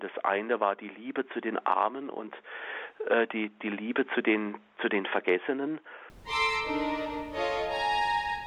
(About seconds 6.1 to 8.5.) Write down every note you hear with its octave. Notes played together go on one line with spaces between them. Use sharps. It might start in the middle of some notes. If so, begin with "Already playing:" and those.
A4 A#5 C6 D6 E6
D4 D#4 A#4
F4 A4 C#5 D#5
G#5 A#5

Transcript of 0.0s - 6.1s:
Das eine war die Liebe zu den Armen und äh, die, die Liebe zu den, zu den Vergessenen.